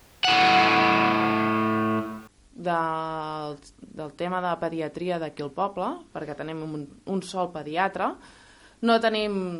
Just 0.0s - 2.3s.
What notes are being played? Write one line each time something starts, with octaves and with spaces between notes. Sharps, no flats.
A2 F#5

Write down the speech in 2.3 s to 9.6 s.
del, del tema de pediatria d'aquí al poble, perquè tenim un, un sol pediatre. No tenim